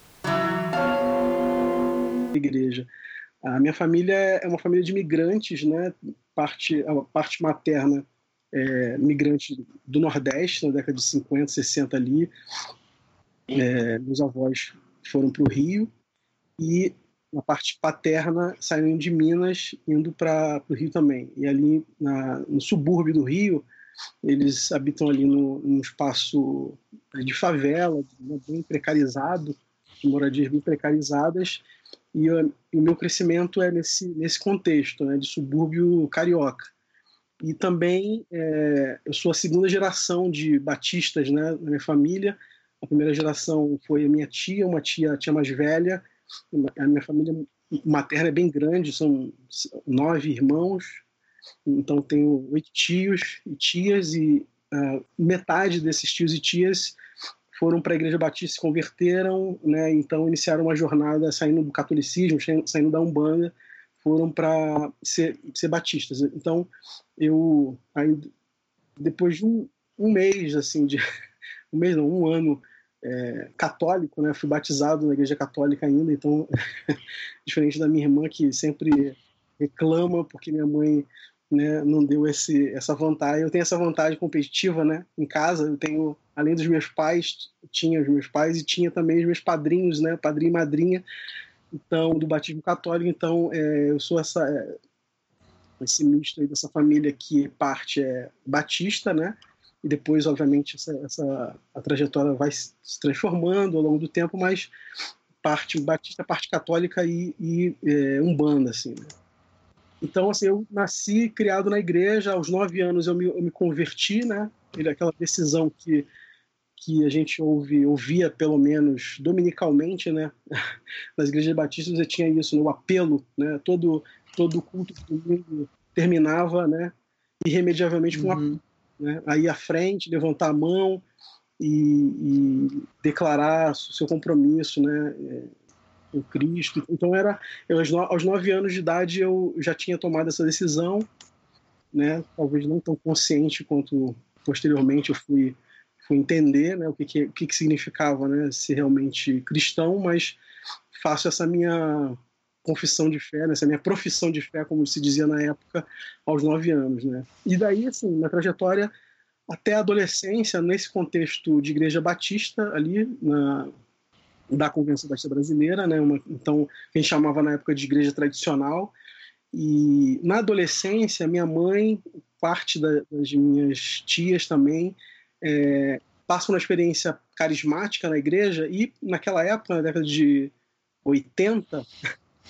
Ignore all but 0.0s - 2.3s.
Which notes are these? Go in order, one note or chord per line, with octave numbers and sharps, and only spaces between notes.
E3 F#3
G2 F3 B3 F4 C#5 F5 A5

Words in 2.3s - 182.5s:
igreja. A minha família é uma família de migrantes, né? Parte, a parte materna é migrante do Nordeste, na década de 50, 60 ali. É, meus avós foram para o Rio e na parte paterna saíram de Minas indo para o Rio também. E ali na, no subúrbio do Rio, eles habitam ali no, num espaço de favela, bem precarizado, moradias bem precarizadas, e, e, o meu crescimento é nesse, nesse contexto, né, de subúrbio carioca. E também é, eu sou a segunda geração de batistas né, na minha família. A primeira geração foi a minha tia, uma tia, tia mais velha. A minha família materna é bem grande, são nove irmãos, então tenho oito tios e tias e uh, metade desses tios e tias foram para a Igreja Batista, se converteram, né? Então iniciaram uma jornada saindo do catolicismo, saindo da umbanda, foram para ser, ser batistas. Então eu ainda depois de um, um mês assim de um mês não, um ano é, católico, né? Fui batizado na igreja católica ainda, então diferente da minha irmã que sempre reclama porque minha mãe né, não deu esse, essa vantagem. Eu tenho essa vantagem competitiva, né? Em casa, eu tenho, além dos meus pais, tinha os meus pais e tinha também os meus padrinhos, né? Padrinho e madrinha, então, do batismo católico. Então, é, eu sou essa, é, esse misto aí dessa família que parte é batista, né? E depois, obviamente, essa, essa a trajetória vai se transformando ao longo do tempo, mas parte batista, parte católica e, e é, umbanda, assim, né? Então, assim, eu nasci criado na igreja, aos nove anos eu me, eu me converti, né? Aquela decisão que, que a gente ouve, ouvia, pelo menos, dominicalmente, né? Nas igrejas batistas você tinha isso, né? o apelo, né? Todo, todo culto terminava, né? Irremediavelmente com uhum. né? Aí à frente, levantar a mão e, e declarar seu compromisso, né? Com Cristo. Então era eu, aos nove anos de idade eu já tinha tomado essa decisão, né? Talvez não tão consciente quanto posteriormente eu fui fui entender, né? O que que, o que, que significava, né? Ser realmente cristão, mas faço essa minha confissão de fé, né, essa minha profissão de fé, como se dizia na época, aos nove anos, né? E daí, assim, na trajetória até a adolescência, nesse contexto de igreja batista, ali na, da Convenção Batista Brasileira, né? Uma, então, gente chamava na época de igreja tradicional. E na adolescência, minha mãe, parte da, das minhas tias também, é, passam uma experiência carismática na igreja e naquela época, na década de 80,